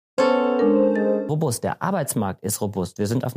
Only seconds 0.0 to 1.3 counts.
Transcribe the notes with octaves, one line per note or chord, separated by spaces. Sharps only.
B3 C#4 A4 C5
G#3 D4 A#4
G#3 A6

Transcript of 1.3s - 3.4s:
robust. Der Arbeitsmarkt ist robust. Wir sind auf